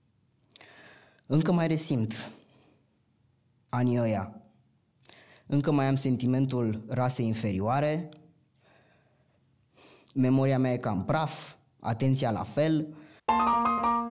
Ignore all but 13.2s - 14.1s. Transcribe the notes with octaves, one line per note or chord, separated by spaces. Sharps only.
A#3 A5 C6
D#6
A#5 D6
A#3
C6 D#6
A#3
A#5 D6